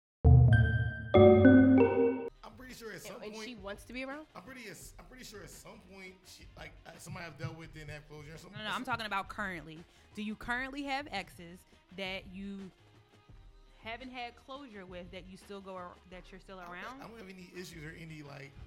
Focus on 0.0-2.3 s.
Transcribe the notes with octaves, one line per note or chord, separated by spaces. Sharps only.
D#2 B2
A2 G6
G2 A3 F#4 D5
C4
G4 A#4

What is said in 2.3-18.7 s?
I'm pretty sure at some And point. she wants to be around. I'm pretty. I'm pretty sure at some point, she like uh, somebody I've dealt with didn't have closure. Or something. No, no, I'm talking about currently. Do you currently have exes that you haven't had closure with that you still go ar- that you're still around? I don't have any issues or any like